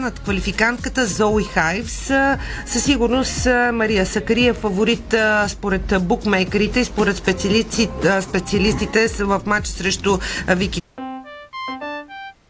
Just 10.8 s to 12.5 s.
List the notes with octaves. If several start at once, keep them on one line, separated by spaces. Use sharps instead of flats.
C4
D5
C6
C4
D4 A5
G5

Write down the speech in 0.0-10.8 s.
над квалификантката Зои Хайвс. Със сигурност Мария Сакари е фаворит според букмейкерите и според специалистите, специалистите в матч срещу Вики